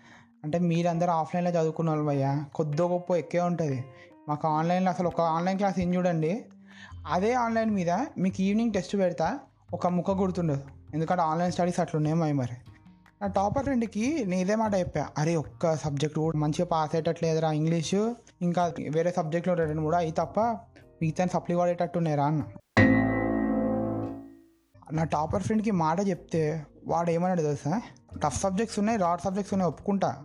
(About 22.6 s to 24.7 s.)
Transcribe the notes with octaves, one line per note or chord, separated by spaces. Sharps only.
A1 C4 A#6 B6